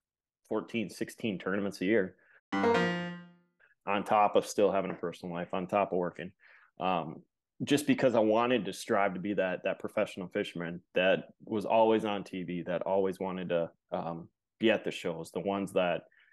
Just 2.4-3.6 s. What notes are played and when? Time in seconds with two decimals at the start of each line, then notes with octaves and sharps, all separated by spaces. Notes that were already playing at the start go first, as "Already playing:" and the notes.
2.52 G2
2.63 A#3
2.74 F3